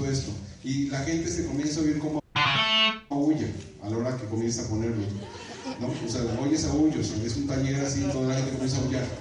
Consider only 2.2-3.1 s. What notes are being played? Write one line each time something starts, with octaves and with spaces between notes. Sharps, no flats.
D3
C#3
A3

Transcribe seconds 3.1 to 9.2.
aúlla a la hora que comienza a ponerlo. ¿no? O sea, oyes aullos, es un taller así, toda la gente comienza a aullar.